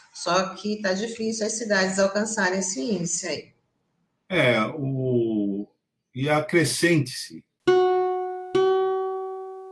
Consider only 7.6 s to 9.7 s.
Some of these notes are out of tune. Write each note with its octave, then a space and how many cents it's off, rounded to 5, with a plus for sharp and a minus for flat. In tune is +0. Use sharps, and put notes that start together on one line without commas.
F#4 -10
F#4 +45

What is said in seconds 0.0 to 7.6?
Só que está difícil as cidades alcançarem esse índice aí. É, o... e acrescente-se